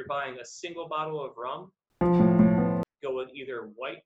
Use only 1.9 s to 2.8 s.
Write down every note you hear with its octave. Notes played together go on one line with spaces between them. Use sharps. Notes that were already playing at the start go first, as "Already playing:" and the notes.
F3
A2
A2
B3